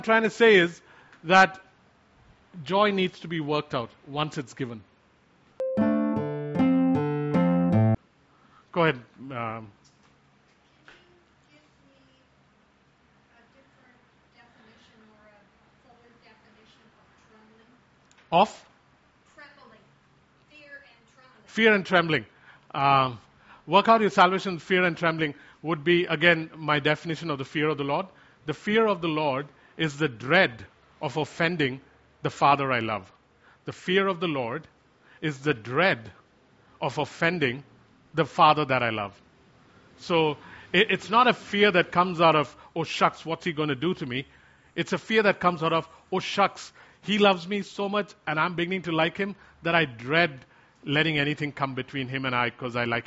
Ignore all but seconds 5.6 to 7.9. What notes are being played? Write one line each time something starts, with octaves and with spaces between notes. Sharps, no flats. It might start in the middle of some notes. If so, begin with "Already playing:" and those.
Already playing: C5
A3 D4
D3
F3 C4
D3
F3 C4
A2